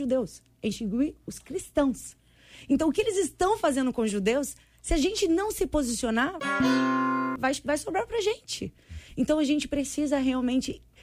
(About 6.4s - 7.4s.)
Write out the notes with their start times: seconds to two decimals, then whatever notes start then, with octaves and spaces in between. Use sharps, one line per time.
6.41 G3 C#4 C#5
6.60 C3 C4 F4 B4